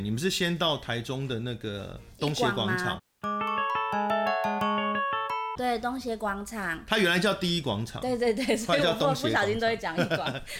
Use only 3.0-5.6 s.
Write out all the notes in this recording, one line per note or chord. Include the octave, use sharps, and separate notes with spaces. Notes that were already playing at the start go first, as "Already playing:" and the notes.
G#3 D6
A4
C#6
C#5
B5
A4
G#3 G#5
A4 E5
C#5 F#5
G#3 A5
G#3 C#6
C#5
C#5
A4
A4 B5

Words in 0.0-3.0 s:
你们是先到台中的那个东协广场？